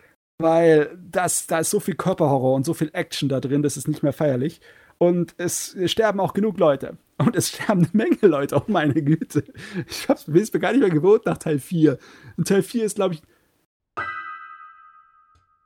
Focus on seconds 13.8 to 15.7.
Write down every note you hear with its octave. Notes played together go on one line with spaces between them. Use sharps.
D#6 E6 F#6 G6 B6